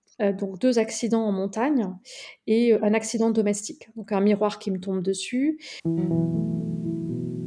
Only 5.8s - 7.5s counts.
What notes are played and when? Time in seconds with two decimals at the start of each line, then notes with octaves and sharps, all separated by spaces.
5.85 E3 E4
5.98 F#3
6.10 B2 E3
6.34 A3
6.59 A3
6.84 E4
7.09 B2